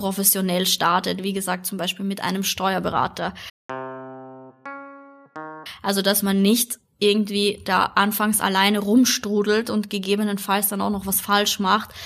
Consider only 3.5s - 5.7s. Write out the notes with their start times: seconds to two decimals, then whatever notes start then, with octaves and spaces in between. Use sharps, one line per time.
3.69 C3
4.66 C#4
5.36 D#3